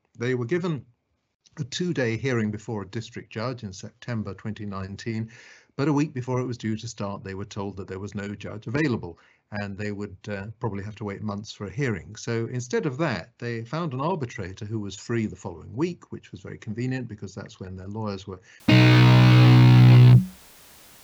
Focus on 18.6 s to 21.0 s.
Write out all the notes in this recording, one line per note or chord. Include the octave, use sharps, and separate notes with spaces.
B1 D#4